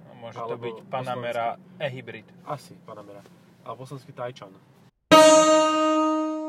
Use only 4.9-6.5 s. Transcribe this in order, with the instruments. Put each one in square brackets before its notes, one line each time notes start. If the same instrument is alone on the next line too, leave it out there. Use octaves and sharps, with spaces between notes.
[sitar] D#4